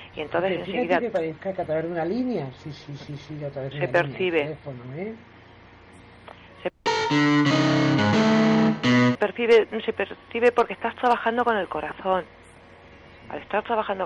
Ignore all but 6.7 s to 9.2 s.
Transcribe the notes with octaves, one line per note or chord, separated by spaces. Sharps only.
A4 A#5
D3
C#3 D#4
G#2
D#3 A3
B2